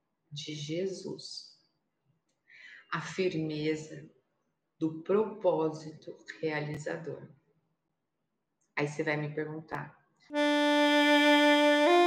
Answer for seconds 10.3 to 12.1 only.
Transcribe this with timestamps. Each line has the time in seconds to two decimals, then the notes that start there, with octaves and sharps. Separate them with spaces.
10.33 D4
11.87 F4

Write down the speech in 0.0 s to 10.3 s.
de Jesus. A firmeza do propósito realizador. Aí você vai me perguntar,